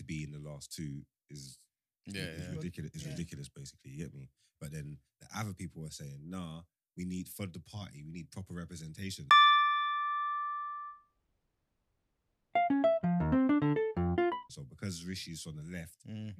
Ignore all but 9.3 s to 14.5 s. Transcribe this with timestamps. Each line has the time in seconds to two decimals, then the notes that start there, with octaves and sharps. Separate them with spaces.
9.31 D6 A6
12.55 F5
12.70 C#4
12.84 E5
13.04 F3
13.20 D#2
13.32 C4
13.49 D4
13.62 D3
13.76 A4
13.97 F2
14.18 F4
14.32 B5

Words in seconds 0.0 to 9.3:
be in the last two is Yeah, is yeah. ridiculous. It's Yeah. ridiculous, basically. You get me? But then the other people were saying, nah, we need for the party, we need proper representation.